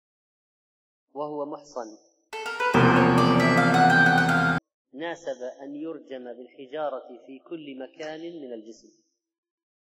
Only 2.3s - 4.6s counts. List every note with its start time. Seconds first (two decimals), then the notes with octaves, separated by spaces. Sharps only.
2.33 A4
2.46 A#4
2.60 B4
2.74 E1 E2 C3 F3 A#3 C5
2.96 C#5
3.18 D5
3.40 E5
3.57 F5
3.74 F#5
3.90 G5
4.06 F#5
4.18 F#5
4.29 F5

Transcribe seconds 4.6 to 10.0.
ناسب أن يرجم بالحجارة في كل مكان من الجسم.